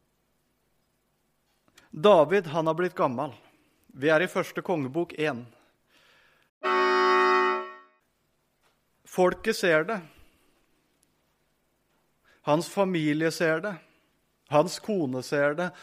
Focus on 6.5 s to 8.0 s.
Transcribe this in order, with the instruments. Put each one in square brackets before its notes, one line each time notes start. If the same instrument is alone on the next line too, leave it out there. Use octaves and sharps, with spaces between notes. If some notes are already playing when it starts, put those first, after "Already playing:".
[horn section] A3 C#4 F#4 D#5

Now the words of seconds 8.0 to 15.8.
Folket ser det. Hans familie ser det. Hans kone ser det.